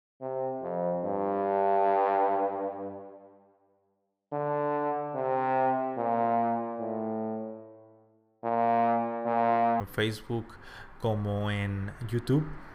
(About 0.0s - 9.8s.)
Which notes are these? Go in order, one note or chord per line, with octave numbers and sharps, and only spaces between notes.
C3
F2
G2
D3
C3
A#2
A2
A#2
A#2